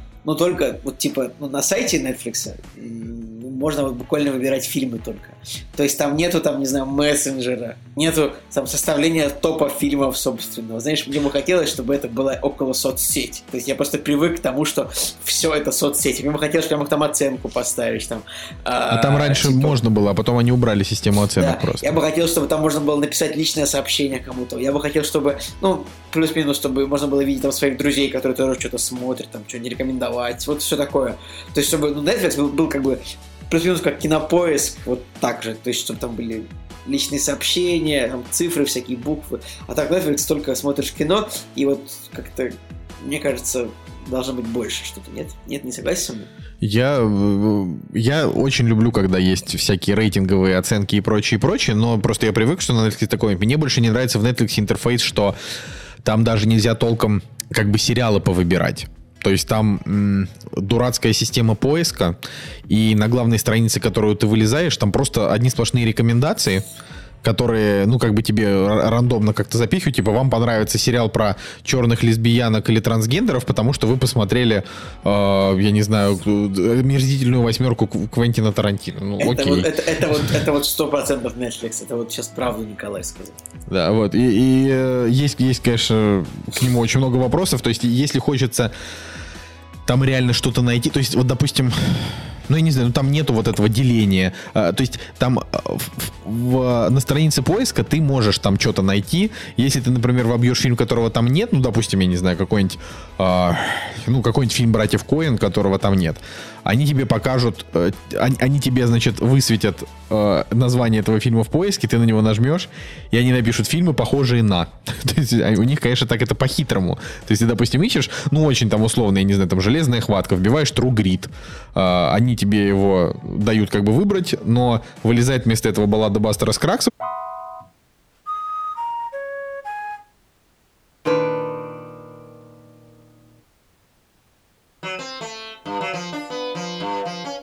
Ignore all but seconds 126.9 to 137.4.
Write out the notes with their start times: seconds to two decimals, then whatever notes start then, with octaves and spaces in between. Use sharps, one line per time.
127.00 E5 F#5 B5 C6 D#6
128.27 D#6
128.77 A#5
129.12 C#5
129.65 G#5
131.05 A#2 D#3 D4 B4
134.83 F#3
134.99 C4
135.21 A3
135.66 G2
135.81 F#3
135.94 F3
136.13 D4
136.30 B3
136.55 F3
136.80 G2
137.05 F3
137.25 C#4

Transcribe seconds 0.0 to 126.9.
ну, только вот типа ну, на сайте Netflix можно буквально выбирать фильмы только. То есть там нету, там, не знаю, мессенджера, нету там составления топа фильмов собственного. Знаешь, мне бы хотелось, чтобы это было около соцсети. То есть я просто привык к тому, что все это соцсети. Мне бы хотелось прямо там оценку поставить. Там, а, а там раньше типа... можно было, а потом они убрали систему оценок да. просто. Я бы хотел, чтобы там можно было написать личное сообщение кому-то. Я бы хотел, чтобы, ну, плюс-минус, чтобы можно было видеть там своих друзей, которые тоже что-то смотрят, там, что не рекомендовать, вот все такое. То есть, чтобы ну, Netflix был, был как бы плюс-минус как кинопоиск, вот так же, то есть, чтобы там были личные сообщения, там, цифры, всякие буквы. А так Netflix только смотришь кино, и вот как-то, мне кажется, должно быть больше что-то, нет? Нет, не согласен со мной? Я, я очень люблю, когда есть всякие рейтинговые оценки и прочее, и прочее, но просто я привык, что на Netflix такое. Мне больше не нравится в Netflix интерфейс, что там даже нельзя толком как бы сериалы повыбирать. То есть там м, дурацкая система поиска, и на главной странице, которую ты вылезаешь, там просто одни сплошные рекомендации которые, ну, как бы тебе рандомно как-то запихивают, типа, вам понравится сериал про черных лесбиянок или трансгендеров, потому что вы посмотрели, э, я не знаю, мерзительную восьмерку Квентина Тарантино. Ну, это окей. Вот, это, это вот это вот сто процентов Netflix, это вот сейчас правду Николай сказал. Да, вот, и, и э, есть, есть, конечно, к нему очень много вопросов, то есть, если хочется там реально что-то найти, то есть, вот, допустим, ну, я не знаю, ну там нету вот этого деления. А, то есть там а, в, в, на странице поиска ты можешь там что-то найти. Если ты, например, вобьешь фильм, которого там нет, ну, допустим, я не знаю, какой-нибудь, а, ну, какой-нибудь фильм «Братьев Коэн», которого там нет, они тебе покажут, э, они, они тебе, значит, высветят э, название этого фильма в поиске, ты на него нажмешь, и они напишут фильмы, похожие на. То есть у них, конечно, так это по-хитрому. То есть ты, допустим, ищешь, ну, очень там условно, я не знаю, там «Железная хватка», вбиваешь True Grit, э, они тебе его дают как бы выбрать, но вылезает вместо этого баллада Бастера Скракса,